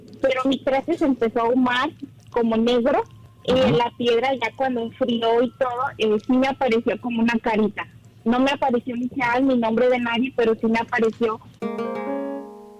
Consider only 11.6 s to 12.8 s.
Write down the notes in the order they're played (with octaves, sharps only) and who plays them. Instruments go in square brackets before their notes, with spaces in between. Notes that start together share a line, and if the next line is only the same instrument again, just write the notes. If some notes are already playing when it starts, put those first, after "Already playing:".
[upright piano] G#3 [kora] A#3
[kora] A#3
[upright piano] C5
[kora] G#3
[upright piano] C#4